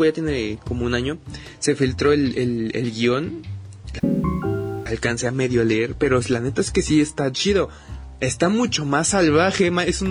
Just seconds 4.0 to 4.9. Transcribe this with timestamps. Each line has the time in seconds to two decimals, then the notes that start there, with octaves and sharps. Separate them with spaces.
4.03 D#3 F3 G3 A#3 B3 C#4
4.23 D2 D#3 F#3 C6 C#6
4.42 G#2 E4 G4 G5 F6